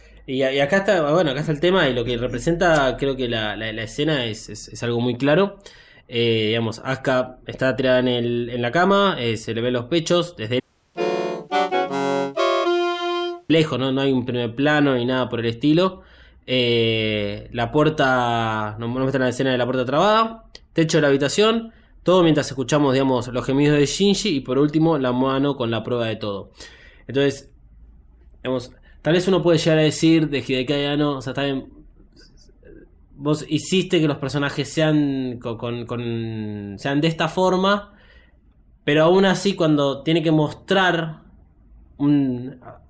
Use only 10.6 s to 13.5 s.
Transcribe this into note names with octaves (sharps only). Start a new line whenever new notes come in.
D3 E3 F#3 A3 F4
F#3 G3 D4 F#4
E2 B3 C#4 F#4
C#3 F#3
F4 G4 C#5 D#5 E5
F4